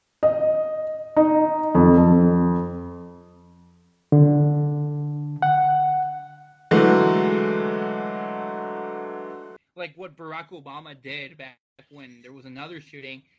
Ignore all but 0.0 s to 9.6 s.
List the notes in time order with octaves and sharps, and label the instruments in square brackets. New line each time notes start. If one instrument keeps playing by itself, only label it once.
[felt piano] D#5
D#4
F2
F2
[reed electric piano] D3
F#5
[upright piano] D3 E3 F#3 G#3 A3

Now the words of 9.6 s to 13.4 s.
like what Barack Obama did back when there was another shooting,